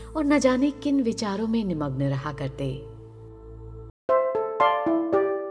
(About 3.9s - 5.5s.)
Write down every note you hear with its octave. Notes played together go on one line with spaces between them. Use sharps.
C5 E5
A4
D5 F5 A5 C6
E4
G4 D5